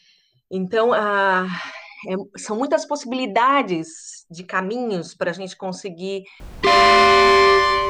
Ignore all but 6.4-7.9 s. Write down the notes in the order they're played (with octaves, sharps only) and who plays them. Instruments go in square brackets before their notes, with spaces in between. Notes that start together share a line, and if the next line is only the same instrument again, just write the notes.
[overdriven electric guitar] G4 F5 [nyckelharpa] D5 C6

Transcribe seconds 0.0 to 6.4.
Então, a, é, são muitas possibilidades de caminhos para a gente conseguir